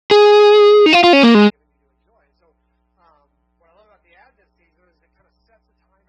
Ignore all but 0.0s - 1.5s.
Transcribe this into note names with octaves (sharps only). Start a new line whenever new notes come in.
G#4
D#4
F4
F4
C#4
A#3
G#3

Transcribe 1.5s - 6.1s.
given you to enjoy. And so, um, what I love about the Advent season is it kind of sets a time